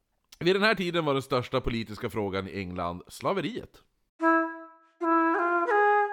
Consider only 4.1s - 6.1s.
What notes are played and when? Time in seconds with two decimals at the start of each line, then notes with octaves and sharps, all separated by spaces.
4.21 E4
5.01 F4
5.04 E4
5.35 G#4
5.39 F4
5.66 B4
5.71 G#4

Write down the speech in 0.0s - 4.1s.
vid den här tiden var den största politiska frågan i England slaveriet.